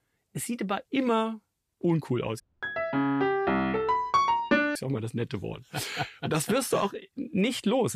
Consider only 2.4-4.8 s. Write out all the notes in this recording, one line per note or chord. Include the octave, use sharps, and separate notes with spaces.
G#6
E5
C#3
G4
C2
A4
B5
C#6
A#5
D4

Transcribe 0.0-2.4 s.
Es sieht aber immer uncool aus.